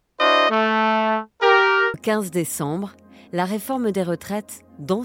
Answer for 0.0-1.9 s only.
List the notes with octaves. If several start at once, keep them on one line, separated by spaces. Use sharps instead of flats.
D4 E4 F#4 C5 D#5
A3
G4 A#4